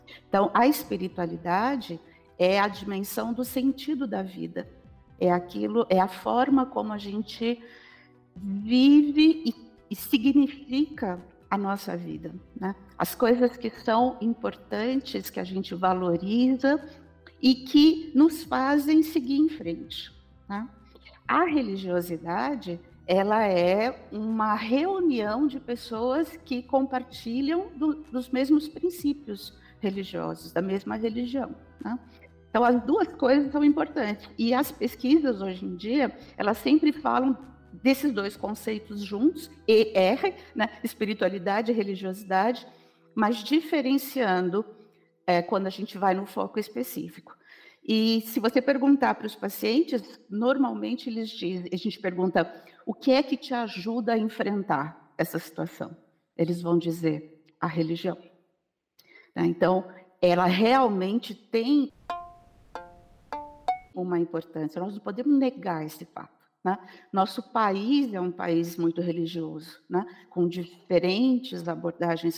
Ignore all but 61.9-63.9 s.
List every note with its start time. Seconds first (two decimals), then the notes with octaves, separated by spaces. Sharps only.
62.10 F4
62.75 F3
63.32 D4
63.68 F#5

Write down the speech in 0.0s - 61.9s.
Então, a espiritualidade é a dimensão do sentido da vida, é aquilo, é a forma como a gente vive e, e significa a nossa vida, né? As coisas que são importantes, que a gente valoriza e que nos fazem seguir em frente. Né? A religiosidade ela é uma reunião de pessoas que compartilham do, dos mesmos princípios religiosos, da mesma religião. Né? Então, as duas coisas são importantes. E as pesquisas, hoje em dia, elas sempre falam desses dois conceitos juntos, ER, né? espiritualidade e religiosidade, mas diferenciando é, quando a gente vai no foco específico. E se você perguntar para os pacientes, normalmente eles dizem, a gente pergunta o que é que te ajuda a enfrentar essa situação? Eles vão dizer a religião. Tá? Então, ela realmente tem